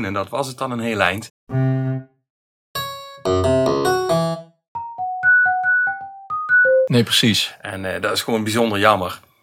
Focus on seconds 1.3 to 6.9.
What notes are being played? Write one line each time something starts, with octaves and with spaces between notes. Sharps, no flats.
C3
C#5
F#2
C3
C#2
F#4
E3
A#5
F#5
F#6
F#5
F#6
G5
G5
D#6
F#6
C5